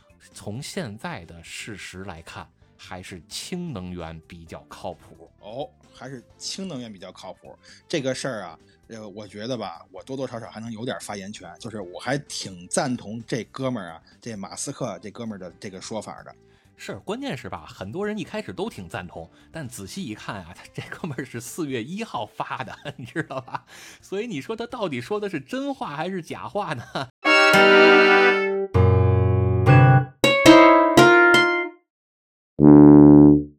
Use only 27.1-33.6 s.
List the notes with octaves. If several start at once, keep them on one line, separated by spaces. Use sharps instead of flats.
D#4 G4 C#5 E6 F6
G3 B3 G4 A4 B4
F#2 A#2
G1 C3 B4 F#6 G#6 E7
C#5
D#4 E4 C5 C#5
F4 A#4
C6
D2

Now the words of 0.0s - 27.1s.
从现在的事实来看，还是氢能源比较靠谱哦，还是氢能源比较靠谱。这个事儿啊，呃，我觉得吧，我多多少少还能有点发言权，就是我还挺赞同这哥们儿啊，这马斯克这哥们儿的这个说法的。是，关键是吧？很多人一开始都挺赞同，但仔细一看啊，他 这哥们儿是四月一号发的， 你知道吧？所以你说他到底说的是真话还是假话呢？